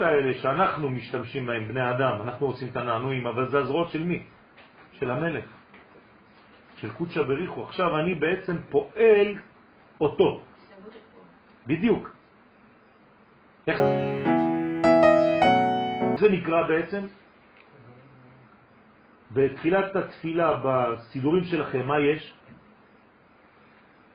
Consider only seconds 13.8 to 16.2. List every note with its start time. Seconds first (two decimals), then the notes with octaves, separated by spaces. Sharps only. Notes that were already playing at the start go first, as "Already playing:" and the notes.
Already playing: C#3 G#3 C#4 F#4
14.25 E3 B3 E4
14.84 E3 B3 E4 E5
15.03 D#5
15.42 B2 F#3 A3 C#4 F#5
16.01 B2 F#3 A3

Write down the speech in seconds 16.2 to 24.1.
זה נקרא בעצם? בתחילת התפילה בסידורים שלכם, מה יש?